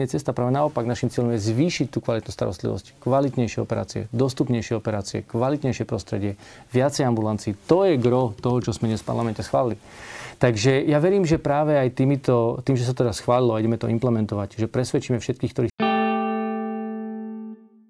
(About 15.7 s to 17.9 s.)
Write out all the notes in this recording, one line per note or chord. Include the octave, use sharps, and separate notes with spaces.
A3 G4